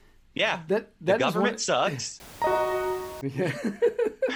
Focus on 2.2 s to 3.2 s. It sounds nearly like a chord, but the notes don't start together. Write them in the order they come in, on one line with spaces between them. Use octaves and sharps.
A#5 D#5 F#4